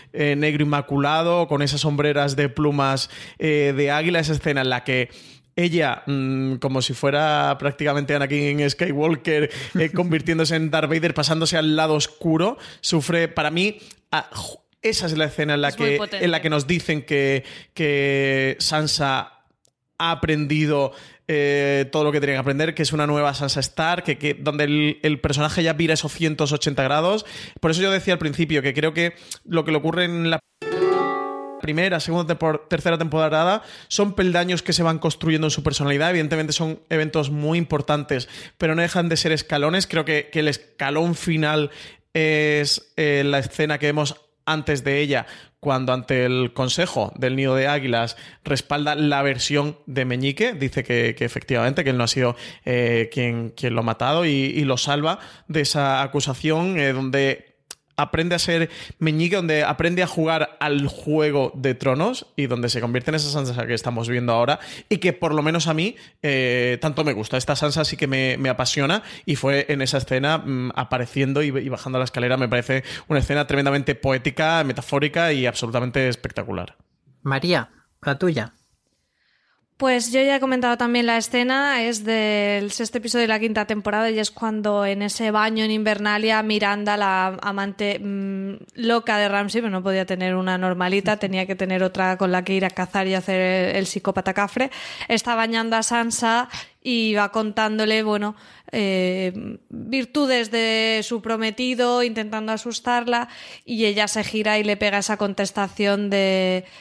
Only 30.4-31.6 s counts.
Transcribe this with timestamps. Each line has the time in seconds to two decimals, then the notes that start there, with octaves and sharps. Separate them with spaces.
30.62 A4
30.72 F#3
30.82 G4
30.92 C#4